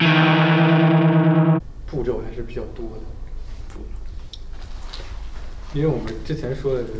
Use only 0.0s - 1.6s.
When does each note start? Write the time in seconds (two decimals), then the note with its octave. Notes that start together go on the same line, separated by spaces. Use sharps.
0.01 D#3 E3